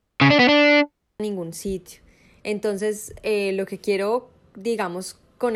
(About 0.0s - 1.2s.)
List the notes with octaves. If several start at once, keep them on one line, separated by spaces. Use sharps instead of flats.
C#3
D4
B3
D4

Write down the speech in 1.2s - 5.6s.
ningún sitio. Entonces, eh, lo que quiero, digamos, con